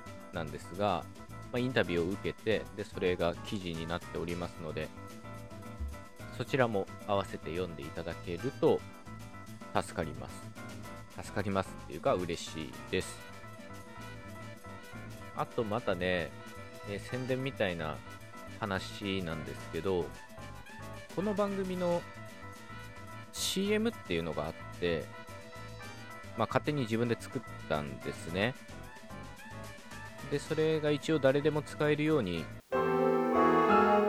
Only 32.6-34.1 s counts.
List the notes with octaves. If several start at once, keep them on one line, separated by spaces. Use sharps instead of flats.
E3 B3 C4 G4 A4 C5 C6
A#3 E4 F#4 G#4 A4 C#6
G#3 G#5 E6 F6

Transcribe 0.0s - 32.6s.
なんですが、まあ、インタビューを受けてでそれが記事になっておりますのでそちらも合わせて読んでいただけると助かります。助かりますっていうか嬉しいです。あとまたね、え宣伝みたいな話なんですけどこの番組の CM っていうのがあって まあ、勝手に自分で作ったんですね。で、それが一応誰でも使えるように